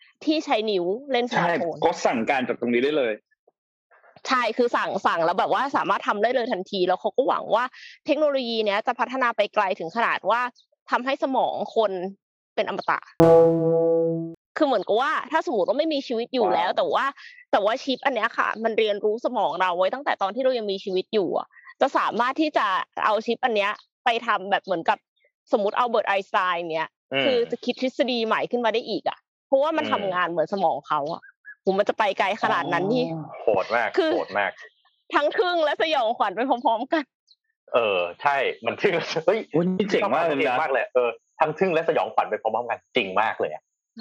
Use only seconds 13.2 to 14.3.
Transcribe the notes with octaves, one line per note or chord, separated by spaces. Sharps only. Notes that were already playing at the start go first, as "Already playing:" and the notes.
Already playing: E3
E3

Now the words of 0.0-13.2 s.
ที่ใช้นิ้วเล่นสมาร์ทโฟนก็สั่งการจากตรงนี้ได้เลยใช่คือสั่งสั่งแล้วแบบว่าสามารถทำได้เลยทันที แล้วเขาก็หวังว่าเทคโนโลยีเนี้ยจะพัฒนาไปไกลถึงขนาดว่าทำให้สมองคนเป็นอมตะ